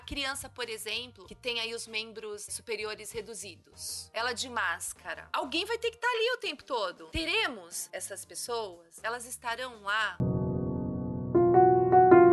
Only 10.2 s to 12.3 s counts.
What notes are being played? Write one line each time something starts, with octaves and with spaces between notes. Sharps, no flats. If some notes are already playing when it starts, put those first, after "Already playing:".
Already playing: F#1 E2 B2
F4
F#4
F#4
F4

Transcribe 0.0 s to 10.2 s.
criança, por exemplo, que tem aí os membros superiores reduzidos, ela de máscara. Alguém vai ter que estar tá ali o tempo todo. Teremos essas pessoas? Elas estarão lá?